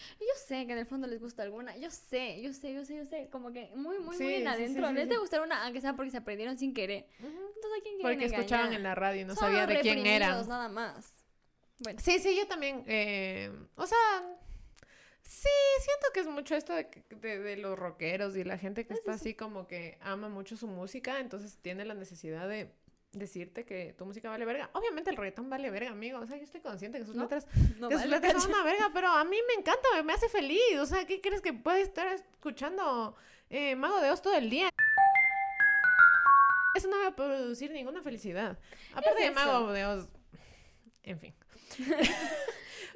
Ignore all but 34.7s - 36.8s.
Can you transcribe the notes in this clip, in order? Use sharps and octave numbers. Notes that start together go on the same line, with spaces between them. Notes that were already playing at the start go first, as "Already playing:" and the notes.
A6
G5
C7
G#6
F#6
F6
G6
C#6
F#6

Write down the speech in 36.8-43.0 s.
Eso no va a producir ninguna felicidad. Aparte de. Mago de Oz, en fin. no, Pero,